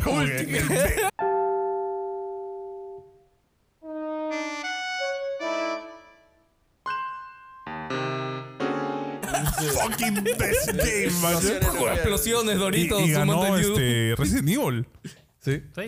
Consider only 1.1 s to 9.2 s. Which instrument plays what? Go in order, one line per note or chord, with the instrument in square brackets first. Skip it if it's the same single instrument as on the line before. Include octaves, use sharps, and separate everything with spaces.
[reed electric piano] G4 F5 A5
[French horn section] D#4
[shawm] D4
F#5
[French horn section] C#5
[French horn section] A3 D#4 E4 [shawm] D5
[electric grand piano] C6 F#6 G6 E7
D#2
C3 D#3
D3 A#3 C4 C#4 F#4 G#4